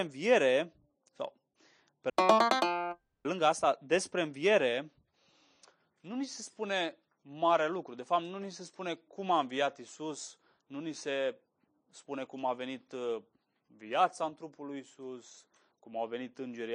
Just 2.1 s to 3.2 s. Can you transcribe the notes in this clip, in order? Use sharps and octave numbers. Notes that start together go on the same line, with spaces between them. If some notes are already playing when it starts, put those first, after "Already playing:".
F#3
A3
A#3
C4
F3